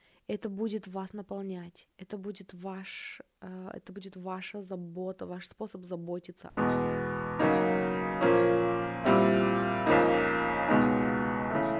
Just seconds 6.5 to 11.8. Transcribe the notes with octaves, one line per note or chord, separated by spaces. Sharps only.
E2 B2 G#3 B3
C#3 F#3 A#3 D#4
A#2 F3 A#3 C#4
A#2 G3 C4 E4
C#2 C#3 F3 A#3 D#4
C#2 B2 G#3 B3 D#4
C#3 E3 A3